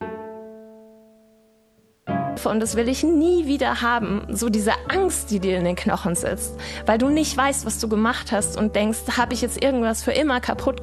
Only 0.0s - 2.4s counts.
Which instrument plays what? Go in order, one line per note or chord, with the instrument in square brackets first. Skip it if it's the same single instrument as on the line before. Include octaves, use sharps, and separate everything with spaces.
[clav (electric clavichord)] A3 [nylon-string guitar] A4
[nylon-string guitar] G#2 C#3 G#3 [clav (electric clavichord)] E4 D#5 F5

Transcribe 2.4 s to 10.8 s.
von, das will ich nie wieder haben. So diese Angst, die dir in den Knochen sitzt, weil du nicht weißt, was du gemacht hast und denkst, habe ich jetzt irgendwas für immer kaputt